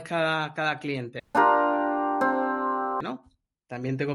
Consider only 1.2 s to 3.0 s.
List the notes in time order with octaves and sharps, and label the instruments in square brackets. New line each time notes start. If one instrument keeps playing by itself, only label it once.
[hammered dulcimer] D4 F4 G4 A#4
C4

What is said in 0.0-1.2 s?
es cada, cada cliente,